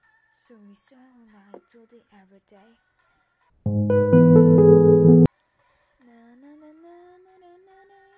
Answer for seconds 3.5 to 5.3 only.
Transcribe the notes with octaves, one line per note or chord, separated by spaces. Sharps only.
G#2
B4
E3 B3 B4
A4
G#2 G#4
E3 B3